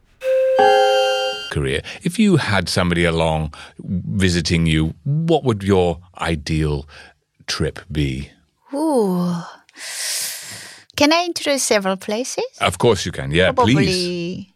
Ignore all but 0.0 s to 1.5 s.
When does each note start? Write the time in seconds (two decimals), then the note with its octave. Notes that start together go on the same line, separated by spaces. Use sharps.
0.22 C5
0.59 G#4 G5 F6 G6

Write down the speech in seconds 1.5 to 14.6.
Korea. If you had somebody along visiting you, what would your ideal trip be? Ooh. Can I introduce several places? Of course, you can. Yeah, Probably please.